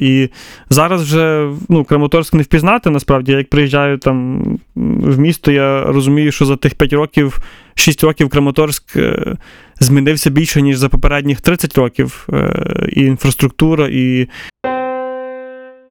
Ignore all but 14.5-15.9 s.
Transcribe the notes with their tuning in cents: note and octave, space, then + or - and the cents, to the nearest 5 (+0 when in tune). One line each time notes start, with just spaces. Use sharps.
C4 -25 C5 -25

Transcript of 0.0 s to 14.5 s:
І зараз вже ну, Краматорськ не впізнати, насправді. Як приїжджаю там в місто, я розумію, що за тих 5 років, 6 років Краматорськ е, змінився більше, ніж за попередніх 30 років. Е, І інфраструктура, і